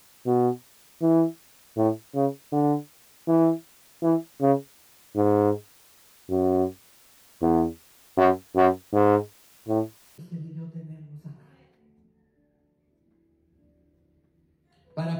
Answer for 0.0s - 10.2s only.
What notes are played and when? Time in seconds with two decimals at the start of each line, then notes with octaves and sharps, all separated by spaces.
0.26 B2
1.02 E3
1.77 A2
2.15 C#3
2.52 D3
3.28 E3
4.03 E3
4.41 C#3
5.16 G#2
6.29 F#2
7.41 E2
8.17 F#2
8.56 F#2
8.93 G#2
9.68 A2